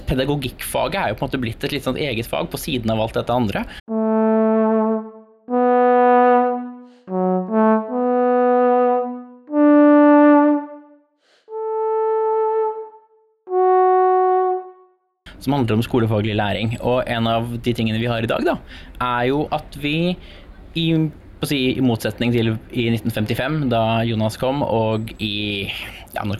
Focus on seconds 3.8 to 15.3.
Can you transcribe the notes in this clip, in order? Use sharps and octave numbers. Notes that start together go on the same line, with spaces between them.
A3
B3
F#3
A3
B3
D4
A4
F#4